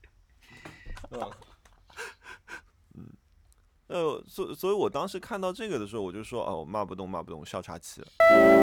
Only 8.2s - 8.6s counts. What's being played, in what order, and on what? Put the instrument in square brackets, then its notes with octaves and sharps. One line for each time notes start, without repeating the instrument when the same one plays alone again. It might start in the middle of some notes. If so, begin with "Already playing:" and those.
Already playing: [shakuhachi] E5
[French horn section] A2 G3 C#4